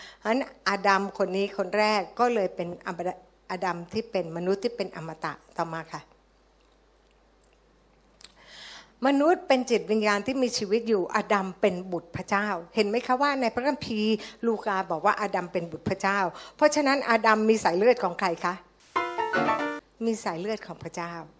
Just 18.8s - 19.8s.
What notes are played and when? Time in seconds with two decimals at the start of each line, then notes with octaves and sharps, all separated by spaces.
18.96 F4 B4 C6 E6
19.18 A4 A#5
19.33 D3 A#3 C#4 F4 E6 F#6
19.45 D#4 D5 E5 A5 C#6
19.59 D4 A#4